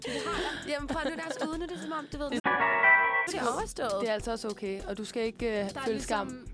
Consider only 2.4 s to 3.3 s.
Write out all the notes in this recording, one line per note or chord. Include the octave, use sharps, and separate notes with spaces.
C#4 F#4 B4 D5 G#5
A#4 C#5 E5 A#5
E5 G5 B5
A#4 C5 C#6